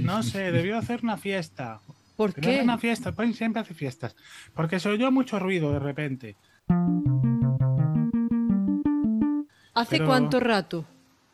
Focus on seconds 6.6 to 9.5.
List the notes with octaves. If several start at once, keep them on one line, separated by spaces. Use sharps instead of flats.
F3
D4
C3
A#3
C3
C3
D#3
A#3
A#3
A#3
G3
D4
D4
A3
D4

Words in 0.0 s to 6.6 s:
no sé, debió hacer una fiesta. ¿Por qué? Una fiesta, pues siempre hace fiestas. Porque se oyó mucho ruido de repente.